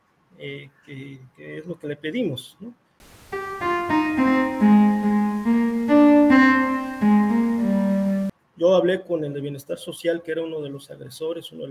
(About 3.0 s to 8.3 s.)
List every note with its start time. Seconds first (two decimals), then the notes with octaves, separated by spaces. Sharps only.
3.32 G4
3.61 F4
3.89 D#4
4.18 C4
4.61 G#3
5.03 G#3
5.45 A#3
5.89 D4
6.30 C4
7.01 G#3
7.30 A#3
7.59 G3